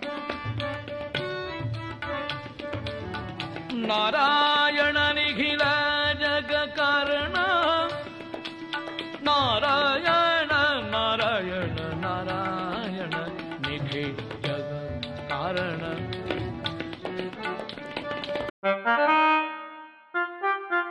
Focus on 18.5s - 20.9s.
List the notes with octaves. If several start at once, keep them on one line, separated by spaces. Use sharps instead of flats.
G3
A#3
D4
D#4
F4
G4
F4